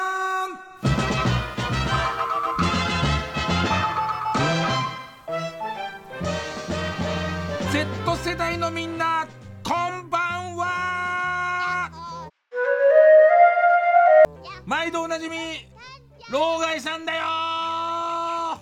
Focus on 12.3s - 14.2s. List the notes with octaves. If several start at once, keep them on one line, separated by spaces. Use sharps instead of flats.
B4
C#5
C#5
D#5
F5
F5
F5
F#5
D#5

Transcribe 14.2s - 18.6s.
毎度おなじみ老害さんだよ。